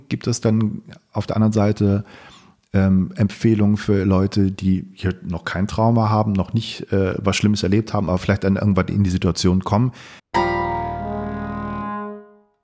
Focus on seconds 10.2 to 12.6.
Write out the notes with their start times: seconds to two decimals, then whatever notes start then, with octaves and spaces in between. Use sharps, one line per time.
10.34 D#1 F3 G3 F5 A#5 B5
11.00 G#3